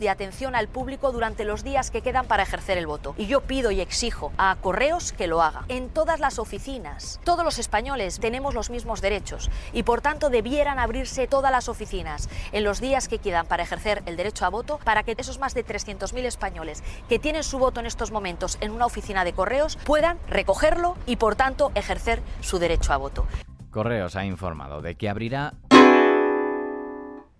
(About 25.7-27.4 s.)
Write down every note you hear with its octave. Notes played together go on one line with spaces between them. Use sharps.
C4 D4 E4 F#4 G#4 B4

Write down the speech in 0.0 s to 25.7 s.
de atención al público durante los días que quedan para ejercer el voto. Y yo pido y exijo a Correos que lo haga. En todas las oficinas, todos los españoles tenemos los mismos derechos y por tanto debieran abrirse todas las oficinas en los días que quedan para ejercer el derecho a voto para que esos más de 300.000 españoles que tienen su voto en estos momentos en una oficina de Correos puedan recogerlo y por tanto ejercer su derecho a voto. Correos ha informado de que abrirá